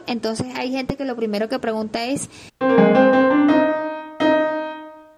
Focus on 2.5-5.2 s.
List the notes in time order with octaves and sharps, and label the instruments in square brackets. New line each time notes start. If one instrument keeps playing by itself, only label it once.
[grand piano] C4
A#3
G#3
C4
C4
D4
D#4
D#4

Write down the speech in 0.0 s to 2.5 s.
entonces hay gente que lo primero que pregunta es,